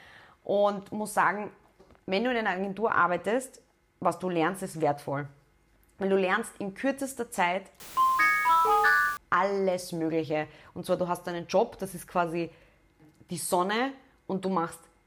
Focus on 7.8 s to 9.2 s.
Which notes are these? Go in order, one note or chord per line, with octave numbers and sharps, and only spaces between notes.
C6
D#6 G#6 A#6 C#7
B5 E6
A4 G#5 D#6
D6 F#6 G#6 A6